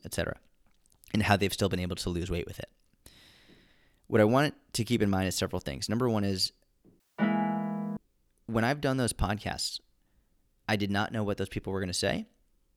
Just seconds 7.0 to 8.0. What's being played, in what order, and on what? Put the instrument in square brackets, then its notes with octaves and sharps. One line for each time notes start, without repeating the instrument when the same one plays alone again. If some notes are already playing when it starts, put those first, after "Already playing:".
[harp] E3 G#3 A#3 E4